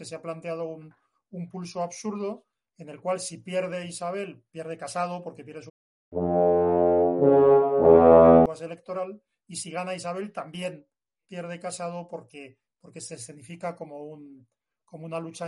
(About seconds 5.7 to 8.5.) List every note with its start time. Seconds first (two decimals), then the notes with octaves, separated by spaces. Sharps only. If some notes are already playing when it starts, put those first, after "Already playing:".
6.14 F2
7.20 C#3
7.80 E2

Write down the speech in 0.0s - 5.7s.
que se ha planteado un, un pulso absurdo en el cual si pierde Isabel, pierde Casado porque pierde su